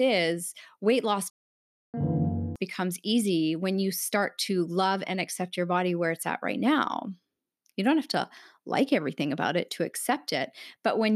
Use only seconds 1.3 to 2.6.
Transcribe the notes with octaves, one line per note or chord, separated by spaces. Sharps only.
F#2 D3 E3 A#3